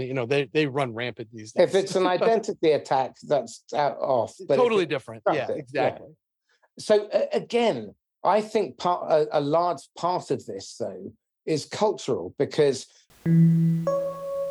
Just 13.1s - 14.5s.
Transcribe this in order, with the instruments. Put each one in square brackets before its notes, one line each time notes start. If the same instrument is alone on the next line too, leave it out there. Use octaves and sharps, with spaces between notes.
[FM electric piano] E3
C#5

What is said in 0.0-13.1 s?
You know, they they run rampant these days. if it's an identity attack, that's out off. But totally different. Yeah, constructive, yeah. exactly. So a- again, I think part a, a large part of this though is cultural because